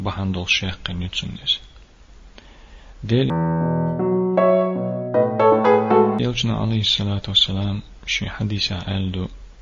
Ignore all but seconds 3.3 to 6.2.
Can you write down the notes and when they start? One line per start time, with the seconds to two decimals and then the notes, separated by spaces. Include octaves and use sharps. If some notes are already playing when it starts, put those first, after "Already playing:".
Already playing: E2
3.61 B2
3.99 F#3
4.37 F#3 C#5 E5
4.75 B2
5.14 A2 B4 D#5
5.39 A4 C#5
5.52 A2
5.64 G#4 B4
5.90 G#3 F#4 A4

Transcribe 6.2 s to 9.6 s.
يلجنا عليه الصلاة والسلام شي حديث عالدو